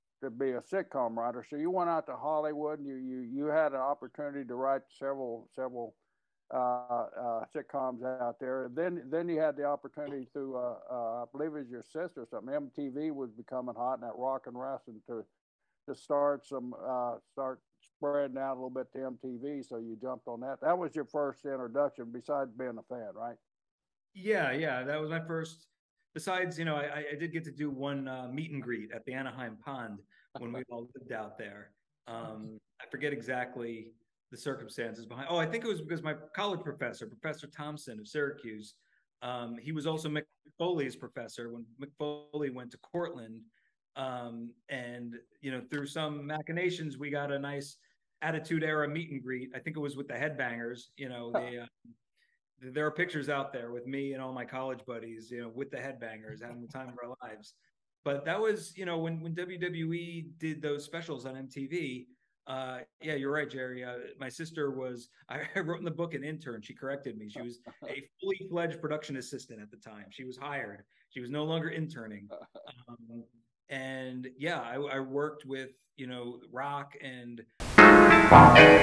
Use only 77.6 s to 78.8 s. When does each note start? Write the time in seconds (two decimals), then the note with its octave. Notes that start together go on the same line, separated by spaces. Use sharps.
77.78 F#3 G#3 A3 D#4 F4 C5
78.10 E4 A5
78.32 F2 B2 D#3
78.55 D#4 G#4 B4 D5 D#5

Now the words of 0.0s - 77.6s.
to be a sitcom writer, so you went out to Hollywood. And you you you had an opportunity to write several several uh, uh, sitcoms out there. Then then you had the opportunity through uh, uh, I believe it was your sister or something. MTV was becoming hot and that rock and wrestling to to start some uh, start spreading out a little bit to MTV. So you jumped on that. That was your first introduction, besides being a fan, right? Yeah, yeah, that was my first. Besides, you know, I, I did get to do one uh, meet and greet at the Anaheim Pond when we all lived out there. Um, I forget exactly the circumstances behind. Oh, I think it was because my college professor, Professor Thompson of Syracuse, um, he was also Mick Foley's professor when Mick Foley went to Cortland. Um, and you know, through some machinations, we got a nice Attitude Era meet and greet. I think it was with the Headbangers. You know, they. Uh, there are pictures out there with me and all my college buddies, you know, with the headbangers having the time of our lives. But that was, you know, when when WWE did those specials on MTV. Uh, yeah, you're right, Jerry. Uh, my sister was. I wrote in the book an intern. She corrected me. She was a fully fledged production assistant at the time. She was hired. She was no longer interning. Um, and yeah, I, I worked with you know Rock and